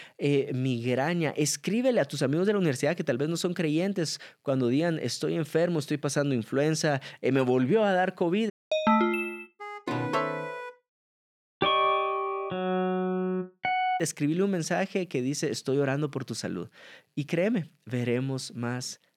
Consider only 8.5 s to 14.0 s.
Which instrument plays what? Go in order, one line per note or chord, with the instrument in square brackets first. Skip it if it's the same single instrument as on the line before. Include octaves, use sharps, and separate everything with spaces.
[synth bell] D#5
A3
F4
E7
[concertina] G#4
[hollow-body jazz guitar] B2 F4 [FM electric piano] D#3 B3 C#4 [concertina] B4
[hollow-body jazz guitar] A4 A5 [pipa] C5 C#5 E5
[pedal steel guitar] G4 D5 D#5 C#6
F#3
F#5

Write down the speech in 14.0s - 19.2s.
Escríbele un mensaje que dice estoy orando por tu salud. Y créeme, veremos más